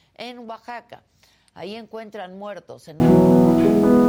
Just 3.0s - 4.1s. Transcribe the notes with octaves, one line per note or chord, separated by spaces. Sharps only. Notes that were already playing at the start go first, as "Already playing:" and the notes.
Already playing: B2 E3
F#3
B3
E4
G#3
B3